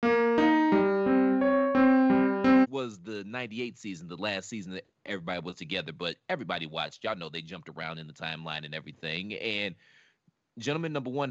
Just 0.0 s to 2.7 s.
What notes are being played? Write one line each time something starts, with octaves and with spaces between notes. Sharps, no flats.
A#3
D#4
G3
C4
C#5
C4
G3
C4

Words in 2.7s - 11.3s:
was the '98 season, the last season that everybody was together, but everybody watched. Y'all know they jumped around in the timeline and everything. And gentlemen, number one,